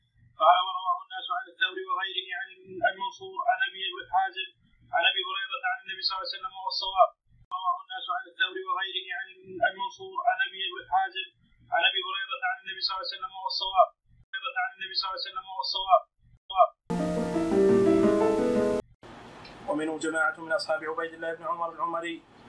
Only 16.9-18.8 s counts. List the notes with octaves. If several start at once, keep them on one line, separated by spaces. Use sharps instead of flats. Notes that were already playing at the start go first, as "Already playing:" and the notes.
Already playing: F3 A#3
D#4
A#3
E4
G3
A#2
E4
G#3
A4
B3
G#3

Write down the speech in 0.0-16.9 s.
قال ورواه الناس عن الثوري وغيره عن المنصور عن أبي حازم عن أبي هريرة عن النبي صلى الله عليه وسلم وهو الصواب. رواه الناس عن الثوري وغيره عن المنصور عن أبي حازم عن أبي هريرة عن النبي صلى الله عليه وسلم وهو الصواب. عن النبي صلى الله عليه وسلم وهو الصواب.